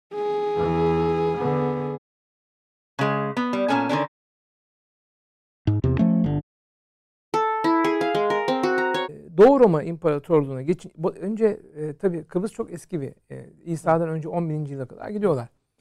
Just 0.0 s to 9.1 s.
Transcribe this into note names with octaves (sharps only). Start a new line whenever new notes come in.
G#4
E2 E3
D3 B3
C#3 G#3
B3
G3
A#2 C4 C#4 A4 G#5
D3 D#3 C#4 D4
G#2
E2 C3
F3 A3 C#4
G1 D3
A4
E4
G#4
F5
G#3
A#4
C4
F#4
A#5
C#5